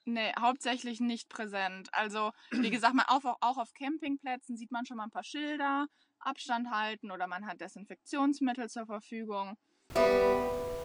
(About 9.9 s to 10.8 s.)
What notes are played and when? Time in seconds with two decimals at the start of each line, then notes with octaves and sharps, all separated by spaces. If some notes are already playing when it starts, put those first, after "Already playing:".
9.95 G3 B3 B4 E5 B5 D6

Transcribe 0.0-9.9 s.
nee, hauptsächlich nicht präsent. Also, wie gesagt, man auch, auch auf Campingplätzen sieht man schon mal ein paar Schilder, Abstand halten oder man hat Desinfektionsmittel zur Verfügung.